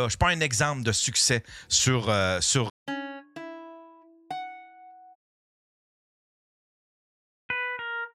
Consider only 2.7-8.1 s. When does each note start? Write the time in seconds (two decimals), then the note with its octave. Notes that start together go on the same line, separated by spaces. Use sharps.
2.88 C#4
3.36 E4
4.30 F#5
7.50 B4
7.79 A#4